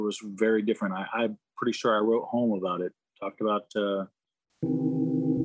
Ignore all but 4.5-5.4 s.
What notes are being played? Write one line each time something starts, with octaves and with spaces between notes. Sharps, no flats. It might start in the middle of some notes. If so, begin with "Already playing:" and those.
C3 D#3 E3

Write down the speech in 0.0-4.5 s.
was very different. I, i'm pretty sure i wrote home about it talked about uh,